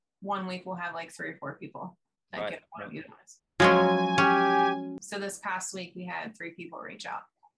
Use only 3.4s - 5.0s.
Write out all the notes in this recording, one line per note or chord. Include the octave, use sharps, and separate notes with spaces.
F3 F#3 G#3 C#4 G#5
C#4 G4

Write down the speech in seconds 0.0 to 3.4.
one week we'll have like three or four people that Right, get right. to utilize.